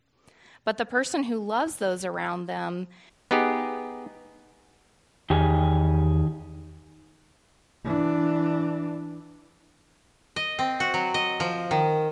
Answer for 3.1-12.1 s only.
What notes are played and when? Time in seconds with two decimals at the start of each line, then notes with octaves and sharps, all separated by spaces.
3.31 B3 D#4 G4 G#4
5.30 E2 D#3 G4 G#4
7.84 E3 D4
10.36 D#5
10.59 C4
10.80 F#4
10.94 F#3
11.14 D#5
11.40 F3
11.71 D#3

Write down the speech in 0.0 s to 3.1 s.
But the person who loves those around them